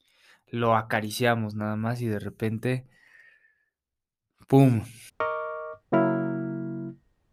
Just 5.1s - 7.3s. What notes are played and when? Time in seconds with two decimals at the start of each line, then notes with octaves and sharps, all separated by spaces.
5.20 A#4 D#5 C#6 D6 F6
5.92 C#3 F#3 A#3 E4 F6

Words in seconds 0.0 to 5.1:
Lo acariciamos nada más y de repente pum,